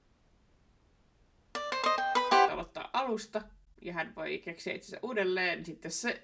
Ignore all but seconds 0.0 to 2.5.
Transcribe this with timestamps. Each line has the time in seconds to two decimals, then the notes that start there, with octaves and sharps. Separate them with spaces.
1.55 D5
1.72 C5
1.84 C5 D#5
1.98 G5
2.15 B4 B5
2.31 E4 G4 C5 F#5